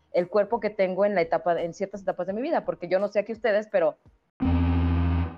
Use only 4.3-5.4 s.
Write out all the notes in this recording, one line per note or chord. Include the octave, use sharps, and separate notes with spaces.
E2 C4